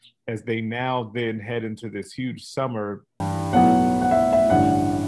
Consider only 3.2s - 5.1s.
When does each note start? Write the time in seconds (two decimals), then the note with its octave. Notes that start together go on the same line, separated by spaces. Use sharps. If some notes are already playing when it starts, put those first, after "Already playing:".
Already playing: G2 E3 G5
3.53 B1 A2 F#3 B3 F#5
4.01 F#5
4.11 E5
4.33 E5
4.50 A1 G2 D3 F#5